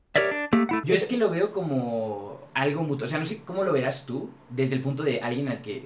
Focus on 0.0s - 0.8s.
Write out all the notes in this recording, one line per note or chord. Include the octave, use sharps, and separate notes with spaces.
G4 A#4 C#5 D5 E5
D4
A3 A#3 G4
A3 E4 F#5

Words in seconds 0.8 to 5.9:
Yo es que lo veo como algo mutuo. O sea, no sé cómo lo verás tú desde el punto de alguien al que